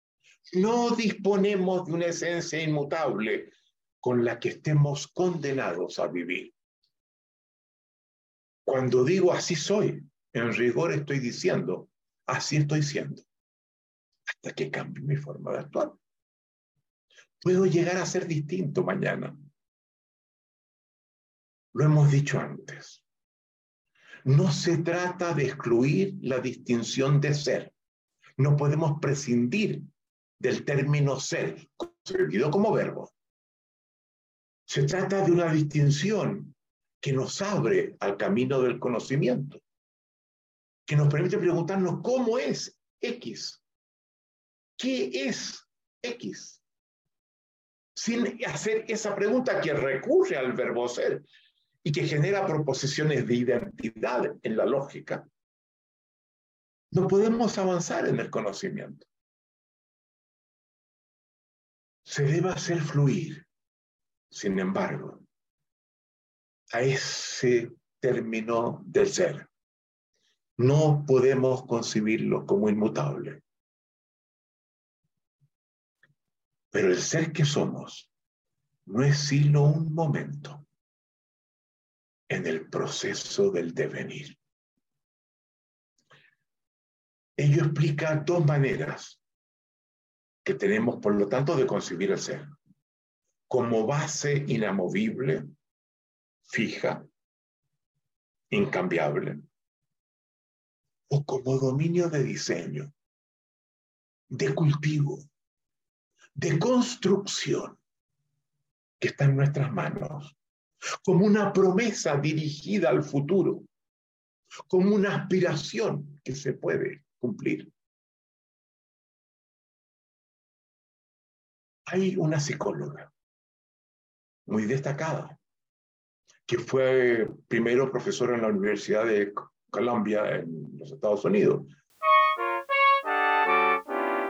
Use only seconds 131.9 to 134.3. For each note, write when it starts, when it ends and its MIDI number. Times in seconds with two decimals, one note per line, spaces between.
132.03 132.31 75
132.03 132.31 85
132.38 132.57 65
132.38 132.57 70
132.38 132.57 73
132.70 132.96 73
133.05 133.44 62
133.05 133.44 67
133.05 133.44 69
133.05 133.44 75
133.05 133.44 78
133.05 133.44 81
133.45 133.74 55
133.45 133.74 61
133.45 133.74 66
133.45 133.74 69
133.45 133.74 81
133.45 133.74 86
133.89 134.26 59
133.89 134.26 61
133.89 134.26 62
133.89 134.26 64
133.89 134.26 65
133.89 134.26 67